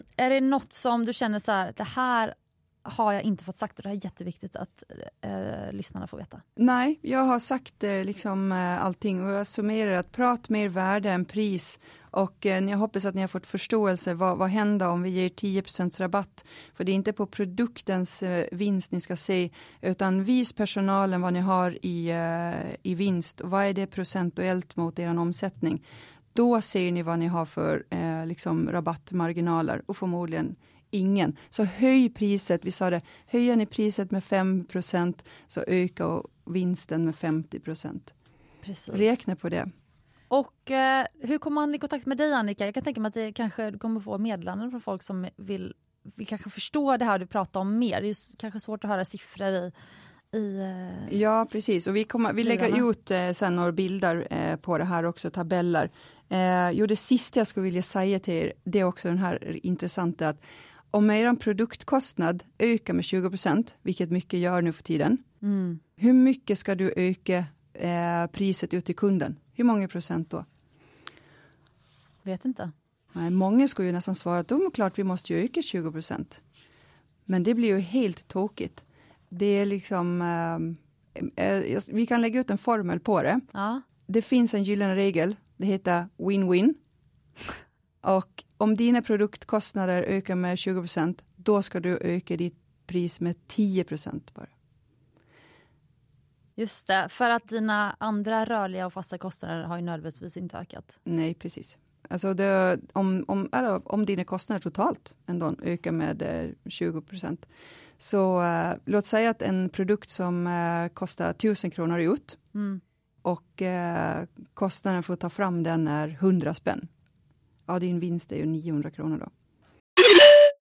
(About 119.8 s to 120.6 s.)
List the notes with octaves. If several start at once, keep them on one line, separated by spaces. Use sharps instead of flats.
F#4
B4
G#4
F4
D5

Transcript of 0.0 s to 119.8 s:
är det något som du känner så här, det här har jag inte fått sagt och det är jätteviktigt att eh, lyssnarna får veta. Nej, jag har sagt eh, liksom eh, allting och jag summerar att prat mer värde än pris och eh, jag hoppas att ni har fått förståelse vad, vad händer om vi ger 10% rabatt. För det är inte på produktens eh, vinst ni ska se utan vis personalen vad ni har i, eh, i vinst vad är det procentuellt mot er omsättning. Då ser ni vad ni har för eh, liksom rabattmarginaler och förmodligen ingen. Så höj priset, vi sa det, höjer ni priset med 5% så ökar vinsten med 50% Precis. Räkna på det. Och eh, hur kommer man i kontakt med dig Annika? Jag kan tänka mig att det kanske du kommer få meddelanden från folk som vill, vill kanske förstå det här du pratar om mer. Det är kanske svårt att höra siffror i, i eh, Ja precis och vi, kommer, vi lägger ut eh, sen några bilder eh, på det här också, tabeller. Eh, jo det sista jag skulle vilja säga till er, det är också den här intressanta att om er produktkostnad ökar med 20% vilket mycket gör nu för tiden. Mm. Hur mycket ska du öka eh, priset ut till kunden? Hur många procent då? Vet inte. Nej, många skulle ju nästan svara att då klart vi måste ju öka 20 procent. Men det blir ju helt tokigt. Det är liksom, eh, eh, vi kan lägga ut en formel på det. Ja. Det finns en gyllene regel, det heter win-win. Och om dina produktkostnader ökar med 20 procent, då ska du öka ditt pris med 10 procent bara. Just det, för att dina andra rörliga och fasta kostnader har ju nödvändigtvis inte ökat. Nej, precis. Alltså det, om, om, eller, om dina kostnader totalt ändå ökar med eh, 20 procent. Så eh, låt säga att en produkt som eh, kostar 1000 kronor ut mm. och eh, kostnaden för att ta fram den är 100 spänn. Ja, din vinst är ju 900 kronor då.